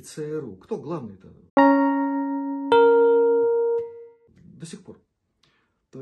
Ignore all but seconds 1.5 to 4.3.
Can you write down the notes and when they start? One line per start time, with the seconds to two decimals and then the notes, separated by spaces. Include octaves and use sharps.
1.57 C#4 A#5
2.72 A#4